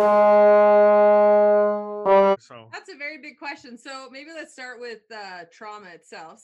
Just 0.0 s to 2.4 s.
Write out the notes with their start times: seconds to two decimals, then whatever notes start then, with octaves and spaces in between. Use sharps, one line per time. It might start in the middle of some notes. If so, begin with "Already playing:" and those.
Already playing: G#3
2.06 G3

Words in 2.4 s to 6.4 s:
So that's a very big question. So maybe let's start with uh, trauma itself.